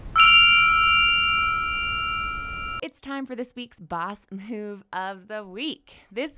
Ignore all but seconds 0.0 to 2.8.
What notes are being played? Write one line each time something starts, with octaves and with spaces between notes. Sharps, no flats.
E6 F6 D7 F7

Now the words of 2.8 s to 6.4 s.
it's time for this week's Boss Move of the Week. This